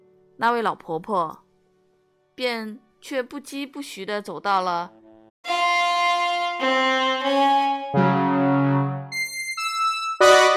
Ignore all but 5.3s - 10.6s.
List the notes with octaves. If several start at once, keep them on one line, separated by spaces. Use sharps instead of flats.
F4 F5
C4
C#4 G#5
C#3 F#3
C7
E6
F#4 D5 D#5 B5 F#6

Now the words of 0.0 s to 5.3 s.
那位老婆婆便却不疾不徐地走到了